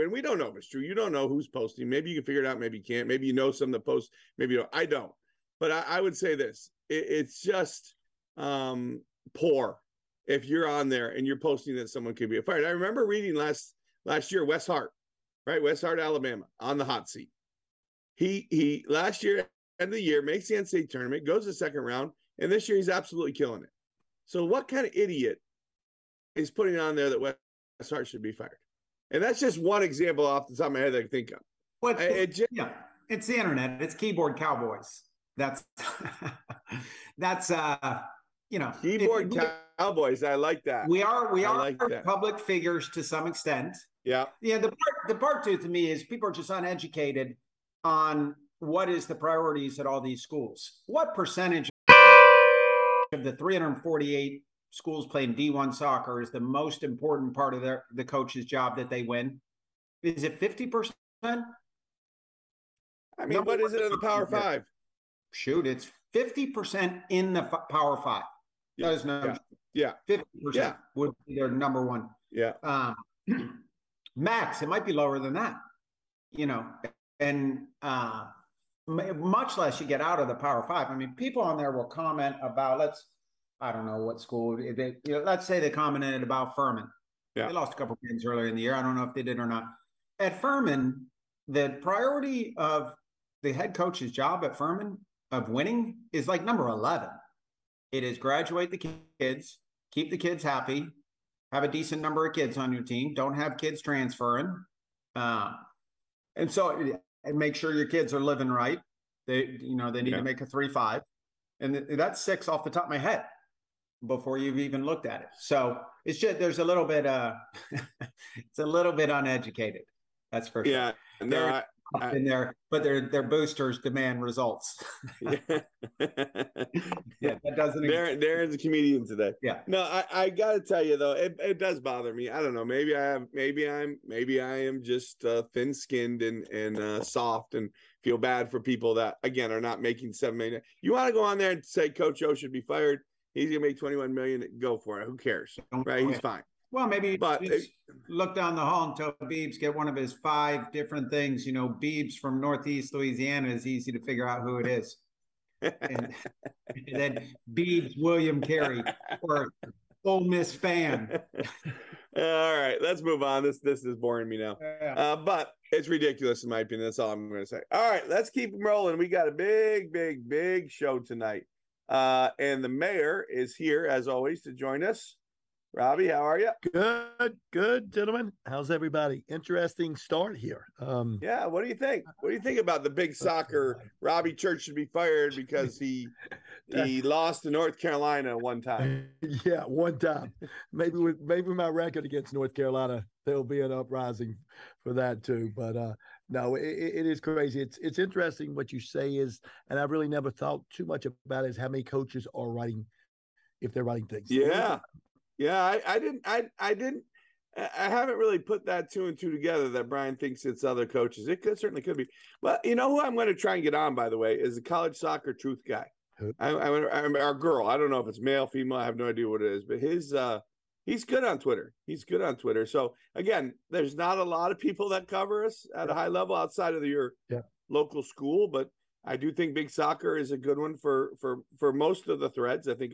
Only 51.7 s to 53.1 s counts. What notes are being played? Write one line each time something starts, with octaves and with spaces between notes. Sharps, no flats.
B4 C5 D5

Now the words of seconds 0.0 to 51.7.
and we don't know if it's true, you don't know who's posting. Maybe you can figure it out. Maybe you can't. Maybe you know some that post. Maybe you don't. I don't. But I, I would say this: it, it's just um, poor if you're on there and you're posting that someone could be fired. I remember reading last last year Wes Hart, right? Wes Hart, Alabama, on the hot seat. He he last year end of the year makes the NCAA tournament, goes to the second round, and this year he's absolutely killing it. So what kind of idiot is putting on there that Wes Hart should be fired? And that's just one example off the top of my head that I can think of. But I- it just, yeah, it's the internet. It's keyboard cowboys. That's that's uh, you know, keyboard it- cowboys. I like that. We are we I are like that. public figures to some extent. yeah. Yeah, the part the part two to me is people are just uneducated on what is the priorities at all these schools. What percentage